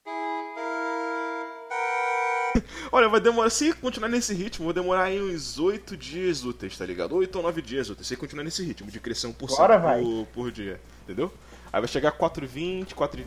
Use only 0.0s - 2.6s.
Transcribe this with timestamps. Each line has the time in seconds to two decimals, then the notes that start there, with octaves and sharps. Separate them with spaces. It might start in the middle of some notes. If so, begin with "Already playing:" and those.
0.06 E4 G#4
0.56 E4 A#4 F5
1.70 A#4 B4 F#5 G5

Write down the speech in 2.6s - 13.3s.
olha, vai demorar, se continuar nesse ritmo, vai demorar aí uns 8 dias úteis, tá ligado? 8 ou 9 dias úteis, se continuar nesse ritmo de crescer 1% Agora vai. por, por dia. entendeu? Aí vai chegar 4,20, 4,20.